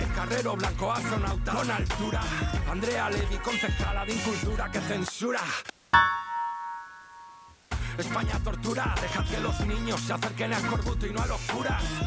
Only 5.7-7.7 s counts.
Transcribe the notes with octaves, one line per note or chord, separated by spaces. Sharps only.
A#5 C#6 E6 F#6 G#6 A6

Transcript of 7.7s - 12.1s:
España tortura, dejad que los niños se acerquen al corbuto y no a los curas.